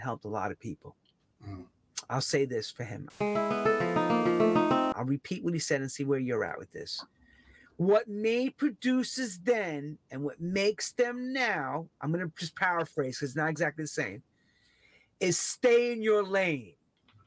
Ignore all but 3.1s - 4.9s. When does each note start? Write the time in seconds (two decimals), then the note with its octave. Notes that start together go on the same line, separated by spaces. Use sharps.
3.20 G#3
3.35 E4
3.50 B3
3.65 A4
3.80 F3
3.96 D#4
4.10 A#3
4.25 F3
4.40 A3
4.55 D#4
4.71 C4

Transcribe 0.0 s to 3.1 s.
helped a lot of people. Mm. I'll say this for him.